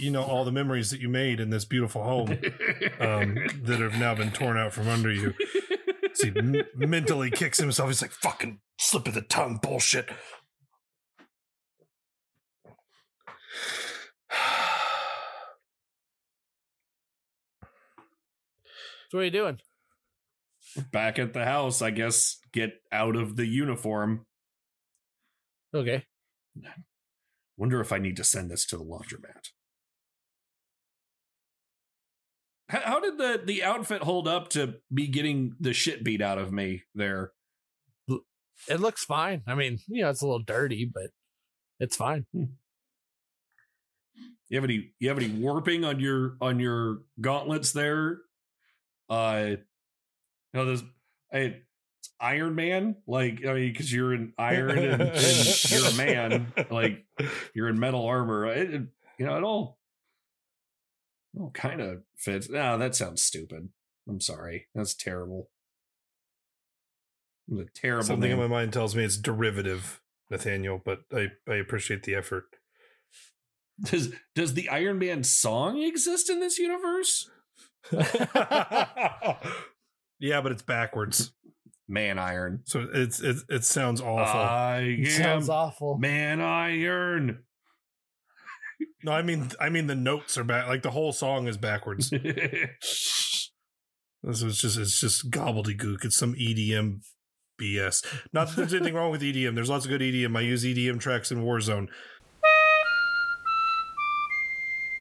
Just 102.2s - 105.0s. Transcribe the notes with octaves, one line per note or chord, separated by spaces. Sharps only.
D#5
F6
E6
D6
C7